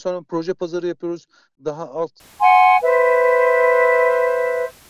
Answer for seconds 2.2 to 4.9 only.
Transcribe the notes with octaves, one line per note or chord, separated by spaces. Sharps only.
F#5 G#5 C6
B4 C5 E5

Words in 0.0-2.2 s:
sonra proje pazarı yapıyoruz. Daha alt